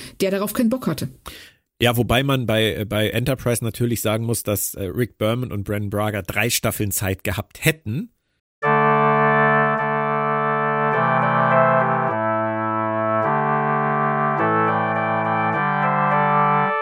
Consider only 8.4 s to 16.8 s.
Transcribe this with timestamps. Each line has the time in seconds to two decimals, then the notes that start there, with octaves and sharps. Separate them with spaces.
8.63 D3 A3 A4 D5
9.78 D3 A3 A4 D5
10.92 C3 E3 A3 D5 G5
11.22 D5 G5
11.51 C5 E5
11.80 G4
12.08 A2 A3 E4
13.23 D3 A3 G4
14.38 A2 E3 A3 E4 A4
14.67 D5 G5
14.95 D5 G5
15.25 D5 G5
15.53 D3 G3 D5 G5
15.82 C5 E5
16.11 A4 D5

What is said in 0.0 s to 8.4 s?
der darauf keinen Bock hatte. Ja, wobei man bei, äh, bei Enterprise natürlich sagen muss, dass äh, Rick Berman und Brandon Braga drei Staffeln Zeit gehabt hätten,